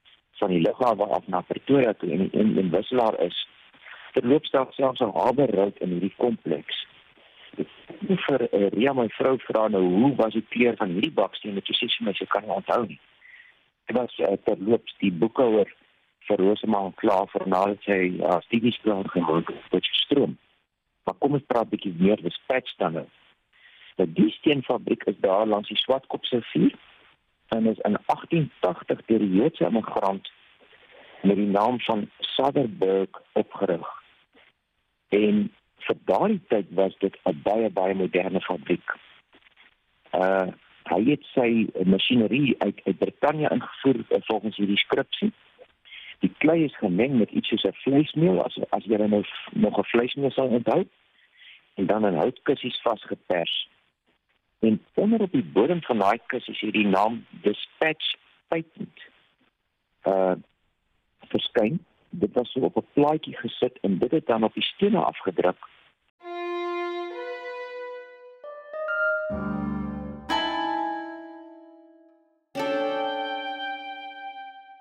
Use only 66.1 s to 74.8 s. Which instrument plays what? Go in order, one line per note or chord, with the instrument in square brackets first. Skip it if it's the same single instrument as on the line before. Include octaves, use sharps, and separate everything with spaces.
[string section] F4
B4
[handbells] D5
D#5
F6
[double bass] D2 G3
[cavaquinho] D#4 E4 G#5 A5
[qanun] C#4 D4 A4 [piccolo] G5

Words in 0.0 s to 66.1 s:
van die lughawe af na Pretoria toe en in in Wisselaar is. Dit loop stadig selfs 'n haberroute in hierdie kompleks. Ek vir uh, Ria my vrou vra nou hoe was die kleur van hierdie baksteen wat jy sê sy mens kan onthou nie. Dit was uh, terloops die boekhouer vir Rosemaan klaar vir nadat sy uh, studies plan gemaak het met stroom. Maar kom ons praat bietjie meer dan nou. Nou die steenfabriek is daar langs die Swartkop se vuur en is in 1880 deur die Joodse immigrant met die naam van Soderberg opgerig. En vir daardie tyd was dit 'n baie baie moderne fabriek. Uh hy het sy masjinerie uit uit Brittanje ingevoer uh, volgens hierdie skripsie. Die klei is gemeng met iets soos 'n vleismeel as as jy nou nog 'n vleismeel sal onthou en dan in houtkussies vasgepers. En onder op die bodem van daai kus is hierdie naam Dispatch Patent. Uh verskyn. Dit was so op 'n plaatjie gesit en dit het dan op die stene afgedruk.